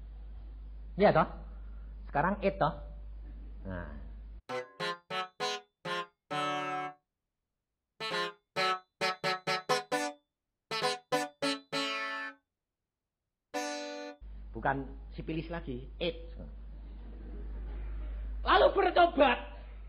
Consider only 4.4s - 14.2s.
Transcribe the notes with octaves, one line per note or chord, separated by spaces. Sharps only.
B2
F3 G#3
F#3 A3
G#3 B3
F3 G#3
D3 F#3
A3
F3 G#3
F#3 A3
F#3 A3
F#3 A3
F#3 A3
G#3 B3
B3 D4
A3
G#3 B3
B3 D4
A3 C#4
A3 C#4
B3 D4